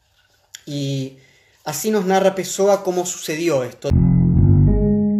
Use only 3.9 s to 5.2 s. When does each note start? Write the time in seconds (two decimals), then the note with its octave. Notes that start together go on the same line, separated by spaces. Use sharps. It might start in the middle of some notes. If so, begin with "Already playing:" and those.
3.91 F1
4.37 G1
4.67 G#3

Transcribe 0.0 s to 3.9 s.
Y así nos narra Pessoa cómo sucedió esto.